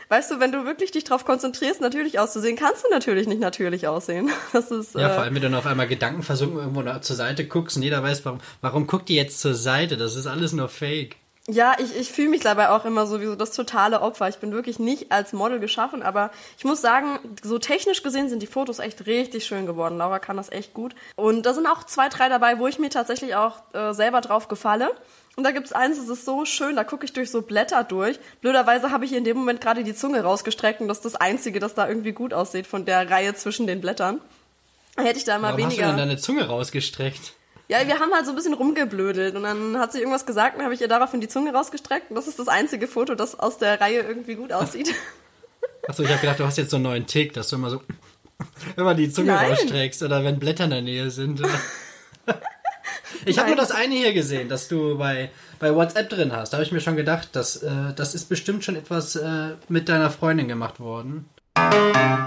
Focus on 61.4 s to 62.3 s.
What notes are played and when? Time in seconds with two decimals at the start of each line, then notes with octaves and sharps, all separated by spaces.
61.56 E2
61.71 G#3
61.94 C3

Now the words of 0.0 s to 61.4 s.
Weißt du, wenn du wirklich dich darauf konzentrierst, natürlich auszusehen, kannst du natürlich nicht natürlich aussehen. Das ist, ja, äh, vor allem, wenn du dann auf einmal Gedanken versunken irgendwo zur Seite guckst und jeder weiß, warum, warum guckt die jetzt zur Seite? Das ist alles nur Fake. Ja, ich, ich fühle mich dabei auch immer so wie so das totale Opfer. Ich bin wirklich nicht als Model geschaffen, aber ich muss sagen, so technisch gesehen sind die Fotos echt richtig schön geworden. Laura kann das echt gut. Und da sind auch zwei, drei dabei, wo ich mir tatsächlich auch äh, selber drauf gefalle. Und da gibt's eins, das ist so schön, da gucke ich durch so Blätter durch. Blöderweise habe ich in dem Moment gerade die Zunge rausgestreckt und das ist das Einzige, das da irgendwie gut aussieht von der Reihe zwischen den Blättern. Hätte ich da mal Warum weniger. Hast du denn deine Zunge rausgestreckt? Ja, wir haben halt so ein bisschen rumgeblödelt und dann hat sie irgendwas gesagt und habe ich ihr daraufhin die Zunge rausgestreckt und das ist das einzige Foto, das aus der Reihe irgendwie gut aussieht. Achso, ich habe gedacht, du hast jetzt so einen neuen Tick, dass du immer so immer die Zunge Nein. rausstreckst oder wenn Blätter in der Nähe sind. ich habe nur das eine hier gesehen, dass du bei, bei WhatsApp drin hast. Da habe ich mir schon gedacht, dass, äh, das ist bestimmt schon etwas äh, mit deiner Freundin gemacht worden.